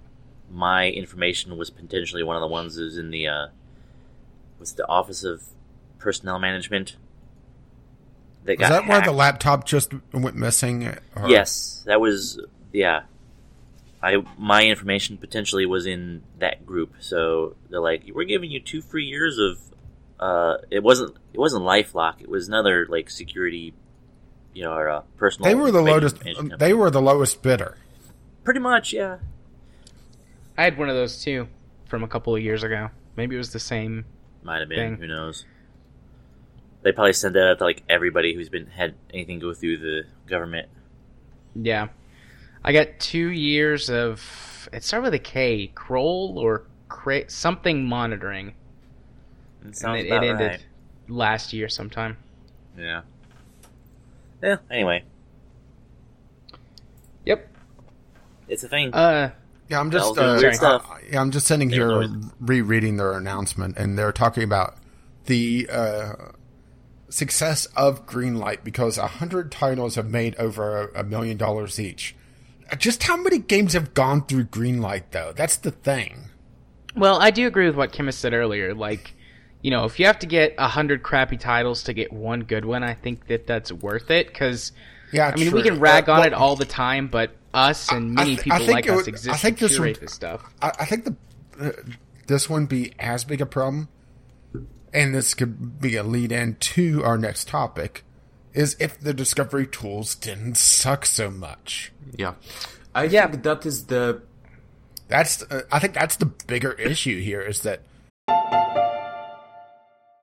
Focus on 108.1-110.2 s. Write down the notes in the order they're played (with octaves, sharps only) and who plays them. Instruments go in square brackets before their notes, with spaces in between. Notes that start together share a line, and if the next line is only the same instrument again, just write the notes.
[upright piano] F5 A5
F5 A5
D5 F5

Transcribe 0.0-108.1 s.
my information was potentially one of the ones that was in the uh, was the Office of Personnel Management. That Is got that where the laptop just went missing? Or- Yes, that was yeah. I my information potentially was in that group, so they're like, "We're giving you two free years of." Uh, it wasn't it wasn't LifeLock. It was another like security, you know, or uh, personal. They were the lowest. They were the lowest bidder. Pretty much, yeah. I had one of those too from a couple of years ago. Maybe it was the same. Might have been. Thing. Who knows? They probably sent that out to like everybody who's been had anything go through the government. Yeah, I got two years of. It started with a K. Kroll or Cra- something monitoring. It sounds it, it about ended right. last year sometime. Yeah. Yeah. Anyway, Yep. it's a thing. Uh, Yeah, I'm just uh, uh, yeah, I'm just sitting here rereading their announcement, and they're talking about the uh, success of Greenlight because a hundred titles have made over a, a million dollars each. Just how many games have gone through Greenlight, though? That's the thing. well, I do agree with what Kmiss said earlier. Like, you know, if you have to get a hundred crappy titles to get one good one, I think that that's worth it. Because Yeah, I mean, we can rag Uh, on well, it all the time, but us and many th- I people think like us would- exist I think to this curate would- this stuff. I, I think the uh, this wouldn't be as big a problem, and this could be a lead in to our next topic, is if the discovery tools didn't suck so much. Yeah. I Yeah. think that is the That's uh, I think that's the bigger issue here is that